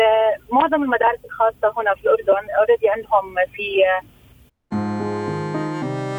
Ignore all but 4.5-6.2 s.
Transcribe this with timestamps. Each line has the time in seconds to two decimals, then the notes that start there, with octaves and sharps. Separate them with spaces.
4.72 G#2 F3
5.00 G#3
5.28 D#3
5.54 D#4
5.82 C3 G3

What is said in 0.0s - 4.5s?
معظم المدارس الخاصة هنا في الأردن اوريدي عندهم في